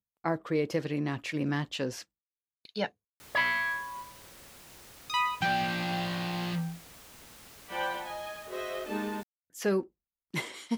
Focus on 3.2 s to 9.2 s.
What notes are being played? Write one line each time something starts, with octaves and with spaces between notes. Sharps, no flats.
C#5 B5
B5 D#6
F3 D5 G5
F3 D5 F#5 G5 A5 B5
D#5 G#5
F#4 G#4 C5 D#5 E5
G#3 A#3 D#4 G4 A5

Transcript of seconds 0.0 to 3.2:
our creativity naturally matches. Yeah.